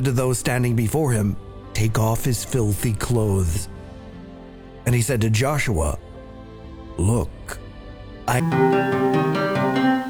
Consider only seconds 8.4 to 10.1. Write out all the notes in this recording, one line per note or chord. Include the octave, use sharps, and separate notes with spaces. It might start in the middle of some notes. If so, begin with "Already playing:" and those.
Already playing: E3
C3
G3
C3
D#3
G3
C3
C4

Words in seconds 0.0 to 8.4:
to those standing before him, Take off his filthy clothes. And he said to Joshua, Look, I